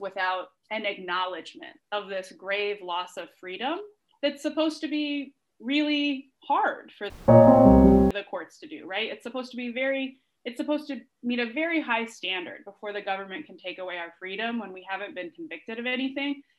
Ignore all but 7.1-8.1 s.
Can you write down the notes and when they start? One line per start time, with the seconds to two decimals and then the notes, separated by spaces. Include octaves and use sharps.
7.28 A#2 C#5 D#5
7.47 C4
7.65 C2
7.84 G3